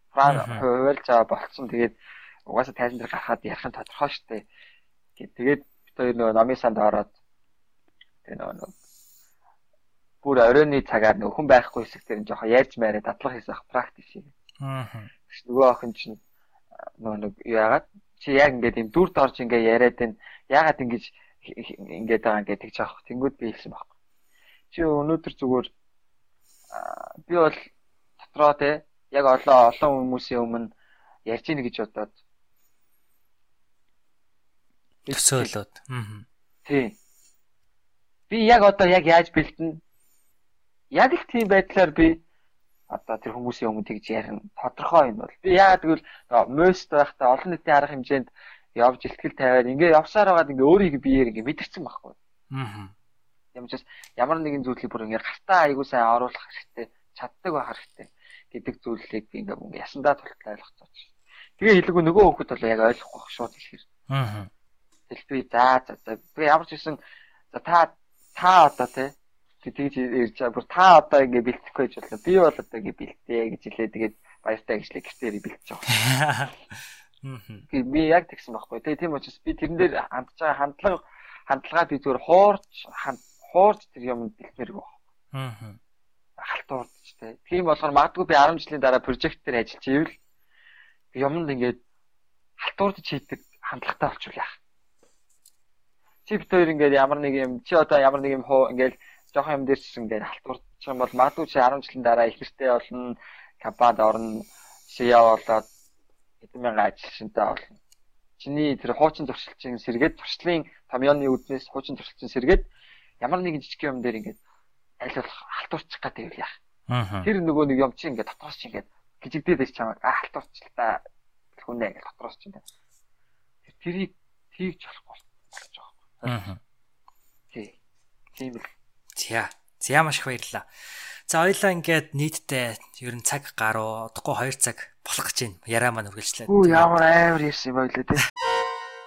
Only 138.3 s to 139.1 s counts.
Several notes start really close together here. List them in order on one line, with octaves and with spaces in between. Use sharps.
B5 A#5 C5 A#4 F#5